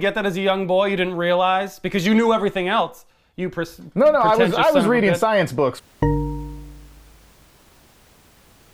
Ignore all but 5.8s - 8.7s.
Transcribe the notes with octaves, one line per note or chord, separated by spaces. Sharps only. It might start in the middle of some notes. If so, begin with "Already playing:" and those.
G#1 D3 D4 A#4 A#5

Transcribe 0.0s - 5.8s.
get that as a young boy. You didn't realize because you knew everything else. You pers- No, no, I was I was reading science books